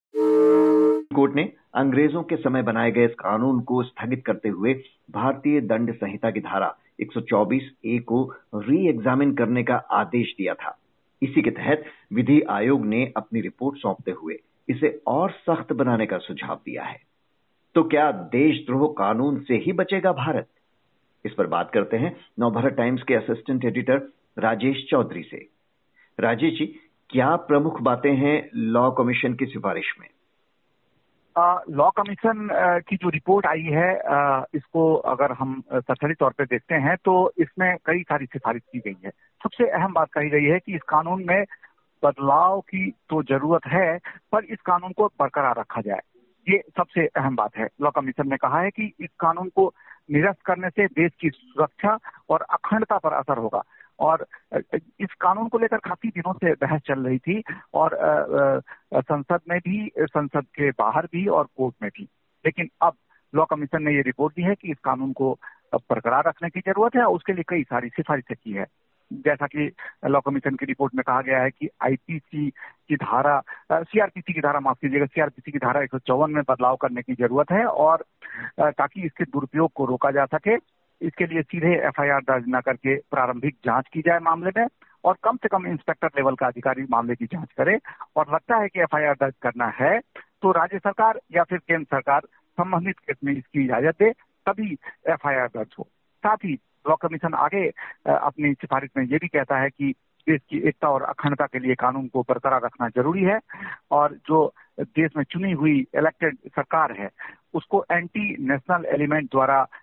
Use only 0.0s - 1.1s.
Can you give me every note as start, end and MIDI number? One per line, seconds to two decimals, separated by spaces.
0.14 0.95 63
0.14 0.95 69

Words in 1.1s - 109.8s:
कोर्ट ने अंग्रेज़ों के समय बनाए गए इस कानून को स्थगित करते हुए भारतीय दंड संहिता की धारा 124 ए को री एग्जामिन करने का आदेश दिया था। इसी के तहत विधि आयोग ने अपनी रिपोर्ट सौंपते हुए इसे और सख्त बनाने का सुझाव दिया है। तो क्या देशद्रोह कानून से ही बचेगा भारत? इस पर बात करते हैं नवभारत टाइम्स के असिस्टेंट एडिटर राजेश चौधरी से। राजेश जी, क्या प्रमुख बातें हैं लॉ कमीशन की सिफारिश में? लॉ कमीशन की जो रिपोर्ट आई है आ, इसको अगर हम सरसरी तौर पर देखते हैं तो इसमें कई सारी सिफारिश की गई है। सबसे अहम बात कही गई है कि इस कानून में बदलाव की तो ज़रूरत है पर इस कानून को बरकरार रखा जाए। ये सबसे अहम बात है। लॉ कमीशन ने कहा है कि इस कानून को निरस्त करने से देश की सुरक्षा और अखंडता पर असर होगा। और इस कानून को लेकर काफ़ी दिनों से बहस चल रही थी और संसद में भी, संसद के बाहर भी और कोर्ट में भी। लेकिन अब लॉ कमीशन ने ये रिपोर्ट दी है कि इस कानून को बरकरार रखने की ज़रूरत है और उसके लिए कई सारी सिफारिशें की है। जैसा कि लॉ कमीशन की रिपोर्ट में कहा गया है कि आईपीसी की धारा सीआरपीसी की धारा माफ़ कीजिएगा, सीआरपीसी की धारा एक में बदलाव करने की ज़रूरत है और ताकि इसके दुरुपयोग को रोका जा सके। इसके लिए सीधे एफआईआर दर्ज न करके प्रारंभिक जाँच की जाए मामले में और कम से कम इंस्पेक्टर लेवल का अधिकारी मामले की जाँच करे और लगता है कि एफआईआर दर्ज करना है तो राज्य सरकार या फिर केंद्र सरकार संबंधित केस में इसकी इजाज़त दे, तभी एफआईआर दर्ज हो। साथ ही लॉ कमीशन आगे अपनी सिफारिश में ये भी कहता है कि देश की एकता और अखंडता के लिए कानून को बरकरार रखना ज़रूरी है और जो देश में चुनी हुई इलेक्टेड सरकार है उसको एंटी नेशनल एलिमेंट द्वारा